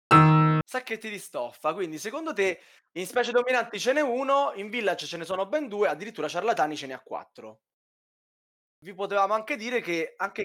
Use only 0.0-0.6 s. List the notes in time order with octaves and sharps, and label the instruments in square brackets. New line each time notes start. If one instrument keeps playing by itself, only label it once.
[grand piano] D#3 E6